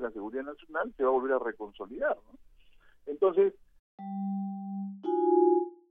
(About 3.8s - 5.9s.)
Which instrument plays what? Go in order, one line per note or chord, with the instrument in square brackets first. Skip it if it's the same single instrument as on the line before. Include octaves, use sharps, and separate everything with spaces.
[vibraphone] G3
D#4 F4 F#4 G#5